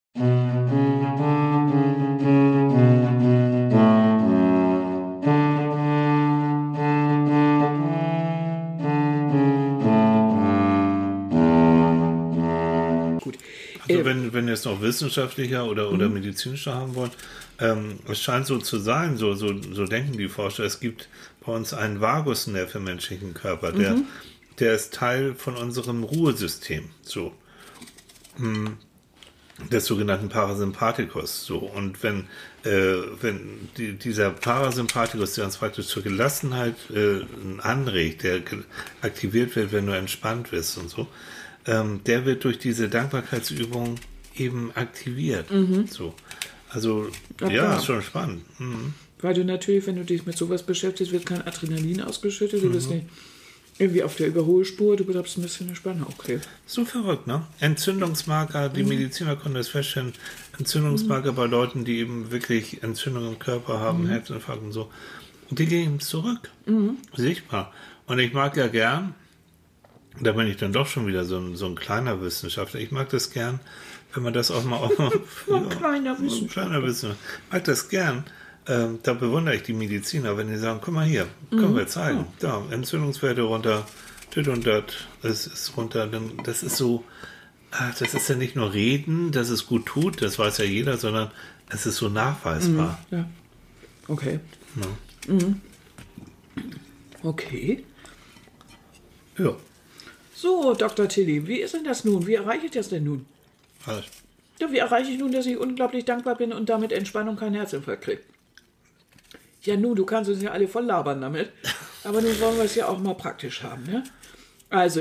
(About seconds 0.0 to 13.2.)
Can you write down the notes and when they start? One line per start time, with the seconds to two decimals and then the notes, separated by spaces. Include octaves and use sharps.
0.17 B2
0.68 C#3
1.19 D3
1.69 C#3
2.20 C#3
2.71 B2
3.21 B2
3.72 A2
4.23 F#2
5.24 D3
5.75 D3
6.76 D3
7.28 D3
7.79 E3
8.80 D3
9.30 C#3
9.81 A2
10.32 G2
11.33 E2
12.35 E2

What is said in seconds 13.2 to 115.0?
gut. Also Äh, wenn, wenn ihr es noch wissenschaftlicher oder, oder medizinischer haben wollt, ähm, es scheint so zu sein, so, so, so denken die Forscher, es gibt bei uns einen Vagusnerv im menschlichen Körper, der, der ist Teil von unserem Ruhesystem, so. Hm, Des sogenannten Parasympathikus, so. Und wenn, äh, wenn die, dieser Parasympathikus, der uns praktisch zur Gelassenheit äh, anregt, der aktiviert wird, wenn du entspannt bist und so, ähm, der wird durch diese Dankbarkeitsübung eben aktiviert. So. Also, Ja, ja, ist schon spannend. Mhm. Weil du natürlich, wenn du dich mit sowas beschäftigst, wird kein Adrenalin ausgeschüttet, du Mhm. bist nicht irgendwie auf der Überholspur, du bleibst ein bisschen entspannt. Okay. So verrückt, ne? Entzündungsmarker, die Mediziner konnten das feststellen, Entzündungsmarker bei Leuten, die eben wirklich Entzündungen im Körper haben, Herzinfarkt und so. Und die gehen zurück. Sichtbar. Und ich mag ja gern, da bin ich dann doch schon wieder so ein, so ein kleiner Wissenschaftler, ich mag das gern, wenn man das auch mal auch Ein kleiner so ein kleiner Wissenschaftler. Ich mag das gern. Ähm, da bewundere ich die Mediziner, wenn die sagen, guck mal hier, können wir zeigen. Da, Entzündungswerte runter, dit und dat, es ist runter. Das ist so, ah, das ist ja nicht nur Reden, dass es gut tut, das weiß ja jeder, sondern es ist so nachweisbar. Ja. Okay. Ne? Okay. Ja. So, Dr. Tilly, wie ist denn das nun? Wie erreiche ich das denn nun? Also, Ja, wie erreiche ich nun, dass ich unglaublich dankbar bin und damit Entspannung keinen Herzinfarkt kriege? Ja, nun, du kannst uns ja alle voll labern damit. Aber nun wollen wir es ja auch mal praktisch haben, ne? Also,